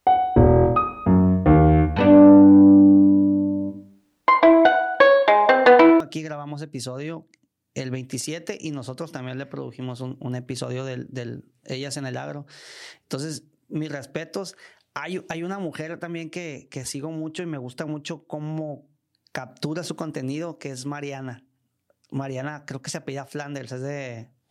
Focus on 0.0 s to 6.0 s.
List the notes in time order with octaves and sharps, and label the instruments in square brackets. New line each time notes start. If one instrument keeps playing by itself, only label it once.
[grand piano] F#5
E1
D#6
F#2
D#2
[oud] G2 B3 D4
[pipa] C6
E4
F#5
C#5
G#3
C4
B3
E4